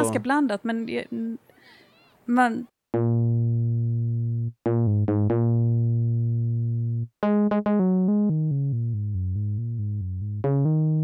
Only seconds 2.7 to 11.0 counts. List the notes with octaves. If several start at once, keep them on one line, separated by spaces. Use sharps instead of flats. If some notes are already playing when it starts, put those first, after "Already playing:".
A#2
A#2
G#2
G#2
A#2
G#3
G#3
G#3
F#3
G#3
D#3
C#3
A#2
G#2
F#2
G#2
A#2
G#2
F#2
G#2
C#3
D#3